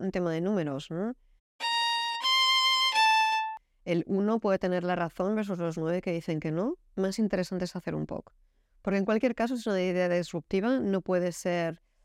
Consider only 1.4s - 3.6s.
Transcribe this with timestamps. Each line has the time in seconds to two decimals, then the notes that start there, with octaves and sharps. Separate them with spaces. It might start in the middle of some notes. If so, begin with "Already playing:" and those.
1.61 A#5
2.22 C6
2.94 A5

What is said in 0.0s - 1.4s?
tema de números, ¿no?